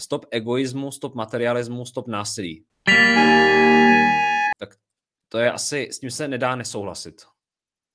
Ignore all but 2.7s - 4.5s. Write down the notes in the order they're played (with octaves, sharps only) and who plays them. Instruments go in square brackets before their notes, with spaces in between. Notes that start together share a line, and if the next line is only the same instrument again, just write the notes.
[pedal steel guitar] G3 A#3 [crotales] A6 B6 F7
[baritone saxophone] D#2 [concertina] G#5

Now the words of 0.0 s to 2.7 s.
Stop egoismu, stop materialismu, stop násilí.